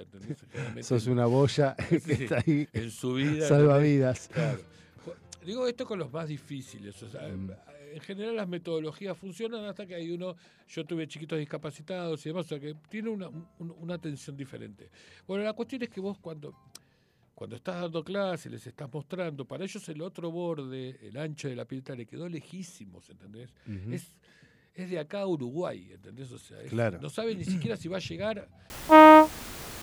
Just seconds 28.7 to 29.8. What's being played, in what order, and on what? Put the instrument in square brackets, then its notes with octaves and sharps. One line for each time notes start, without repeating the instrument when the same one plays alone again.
[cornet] D#4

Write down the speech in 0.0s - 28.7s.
¿entendés? Sos una boya que está ahí. en su vida. ¿entendés? Claro. Digo esto con los más difíciles. O sea, Mm. En general las metodologías funcionan hasta que hay uno, yo tuve chiquitos discapacitados y demás, o sea que tiene una, un- una atención diferente. Bueno, la cuestión es que vos cuando, cuando estás dando clases, les estás mostrando, para ellos el otro borde, el ancho de la pileta, le quedó lejísimos, ¿entendés? Es, es de acá a Uruguay, ¿entendés? O sea, es- Claro. no sabe ni siquiera si va a llegar